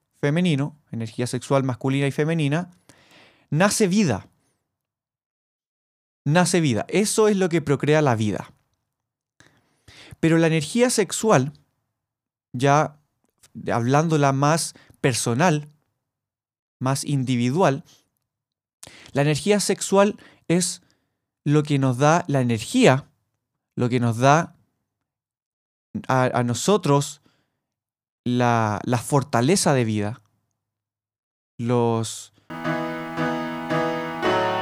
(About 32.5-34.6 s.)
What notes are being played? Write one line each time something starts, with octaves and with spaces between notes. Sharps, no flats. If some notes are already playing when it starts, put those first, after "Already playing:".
Already playing: E3 B3 D#4
E3 B3 D#4
E3 B3 D#4
E3 B3 D#4
A2 F#3 A3 D#4 F#4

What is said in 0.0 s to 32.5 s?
femenino, energía sexual masculina y femenina, nace vida. Nace vida. Eso es lo que procrea la vida. Pero la energía sexual, ya hablándola más personal, más individual, la energía sexual es lo que nos da la energía, lo que nos da a, nosotros la, fortaleza de vida, los,